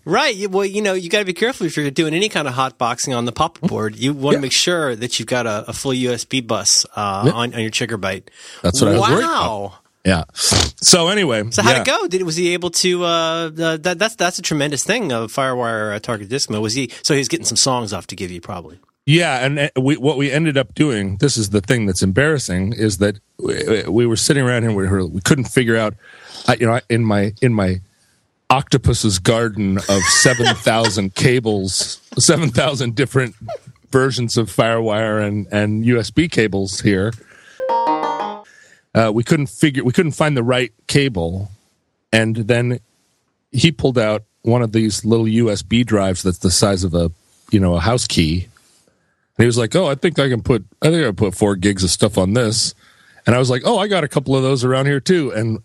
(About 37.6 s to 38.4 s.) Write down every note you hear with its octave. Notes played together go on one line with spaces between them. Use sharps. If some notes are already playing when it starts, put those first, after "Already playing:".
Already playing: C5
A#3
D#3
D4
G#3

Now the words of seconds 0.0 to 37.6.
Right. Well, you know, you got to be careful if you're doing any kind of hot boxing on the pop board. You want to Yeah. make sure that you've got a, a full USB bus uh, on, on your Chiggerbyte. That's what I was wow. worried about. Yeah. So anyway, So how'd yeah. it go? Did was he able to? Uh, uh, that, that's that's a tremendous thing of FireWire uh, target disk mode. Was he? So he's getting some songs off to give you probably. Yeah, and uh, we, what we ended up doing, this is the thing that's embarrassing, is that we, we were sitting around here, we, we couldn't figure out, I, you know, in my in my octopus's garden of seven thousand cables, seven thousand different versions of FireWire and and USB cables here.